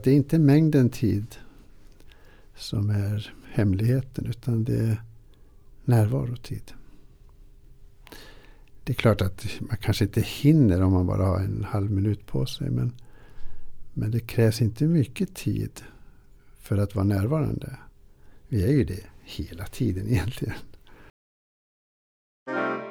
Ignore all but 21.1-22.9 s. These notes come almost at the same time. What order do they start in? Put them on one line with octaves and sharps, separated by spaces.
C3 D#4 F4 G3 A3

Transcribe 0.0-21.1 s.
det är inte mängden tid som är hemligheten utan det är närvarotid. Det är klart att man kanske inte hinner om man bara har en halv minut på sig. Men, men det krävs inte mycket tid för att vara närvarande. Vi är ju det hela tiden egentligen.